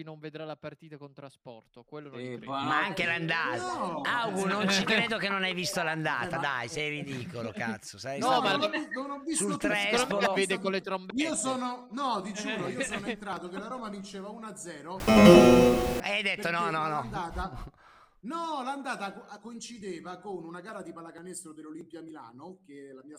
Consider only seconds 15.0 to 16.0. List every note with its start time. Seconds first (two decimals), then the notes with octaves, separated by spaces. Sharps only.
15.08 A2
15.17 G#2
15.25 F3
15.34 B2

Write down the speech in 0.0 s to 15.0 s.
non vedrà la partita con Trasporto. Quello non gli Eh, Ma anche l'andata. No. Augu, non ci credo che non hai visto l'andata. Dai, sei ridicolo, cazzo. Sei No, ma non, ho, vi- non ho visto sul. Trespolo. Vede con le trombette. Io sono, no, ti giuro, io sono entrato che la Roma vinceva 1-0.